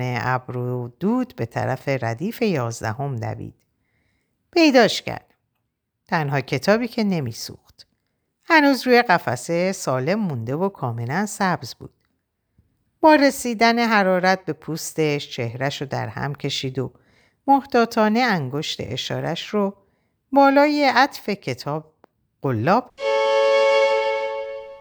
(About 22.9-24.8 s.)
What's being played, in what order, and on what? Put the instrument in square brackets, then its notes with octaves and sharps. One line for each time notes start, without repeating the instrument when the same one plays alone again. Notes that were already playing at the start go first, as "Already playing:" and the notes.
[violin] A4 C#5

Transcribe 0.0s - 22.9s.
ابر و دود به طرف ردیف یازدهم دوید. پیداش کرد. تنها کتابی که نمیسوخت. هنوز روی قفسه سالم مونده و کاملا سبز بود. با رسیدن حرارت به پوستش چهرش رو در هم کشید و محتاطانه انگشت اشارش رو بالای عطف کتاب قلاب